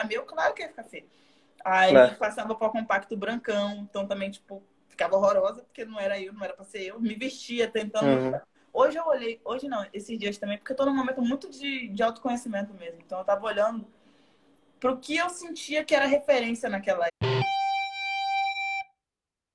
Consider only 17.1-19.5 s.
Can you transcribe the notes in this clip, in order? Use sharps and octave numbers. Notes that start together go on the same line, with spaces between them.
B2 G4
G5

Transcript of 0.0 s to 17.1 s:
meu, claro que ia ficar feia. Aí É. passava pó compacto brancão, então também, tipo, ficava horrorosa, porque não era eu, não era pra ser eu. Me vestia tentando. Uhum. Hoje eu olhei, hoje não, esses dias também, porque eu tô num momento muito de, de autoconhecimento mesmo. Então eu tava olhando pro que eu sentia que era referência naquela